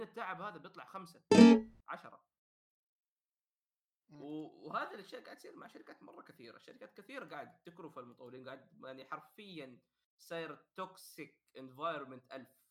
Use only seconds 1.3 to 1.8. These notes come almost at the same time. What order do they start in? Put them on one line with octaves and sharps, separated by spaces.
A4 D#4 A#3 C#4